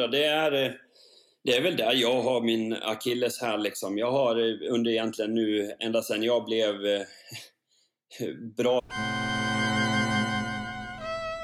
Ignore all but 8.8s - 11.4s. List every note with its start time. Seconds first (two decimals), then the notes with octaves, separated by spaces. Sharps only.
8.91 A2 C3 F#5 C6 G6
11.00 E5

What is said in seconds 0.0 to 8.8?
det. Det er, eh, det er vel der jeg har min akilles her, liksom. Jeg har eh, under egentlig nå, enda siden jeg blev eh, bra